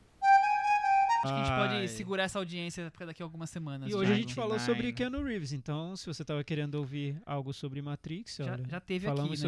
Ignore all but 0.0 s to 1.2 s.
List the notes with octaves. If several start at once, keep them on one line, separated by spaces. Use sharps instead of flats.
G5
G#5
G#5
G5
A#5